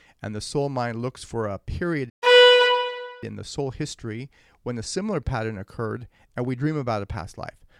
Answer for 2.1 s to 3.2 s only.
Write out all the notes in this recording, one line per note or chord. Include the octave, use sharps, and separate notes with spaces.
B4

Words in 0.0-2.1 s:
and the soul mind looks for a period